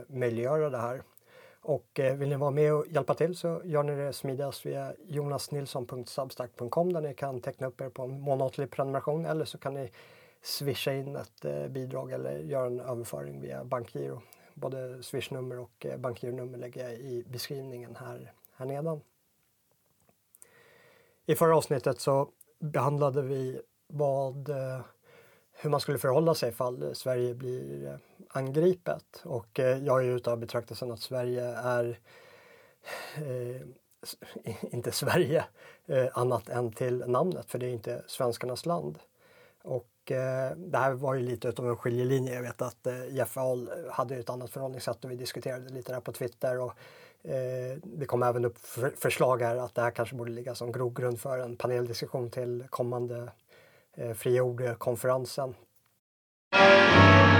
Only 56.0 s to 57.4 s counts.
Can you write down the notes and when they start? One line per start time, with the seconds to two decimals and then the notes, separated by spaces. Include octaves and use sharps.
56.54 G#2 F3 G3 A#3 C#4
56.88 G2 E3 A3 A#4 C#5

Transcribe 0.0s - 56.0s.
möjliggöra det här. Och eh, vill ni vara med och hjälpa till så gör ni det smidigast via jonasnilsson.substack.com där ni kan teckna upp er på en månatlig prenumeration eller så kan ni swisha in ett eh, bidrag eller göra en överföring via bankgiro. Både swishnummer och eh, bankgironummer lägger jag i beskrivningen här, här nedan. I förra avsnittet så behandlade vi vad, eh, hur man skulle förhålla sig ifall Sverige blir eh, angripet. Och eh, jag är utav betraktelsen att Sverige är eh, inte Sverige eh, annat än till namnet, för det är inte svenskarnas land. Och eh, det här var ju lite av en skiljelinje. Jag vet att eh, Jeff Ahl hade ett annat förhållningssätt och vi diskuterade lite där på Twitter. Och Eh, det kom även upp förslag här att det här kanske borde ligga som grogrund för en paneldiskussion till kommande eh, fria ord-konferensen.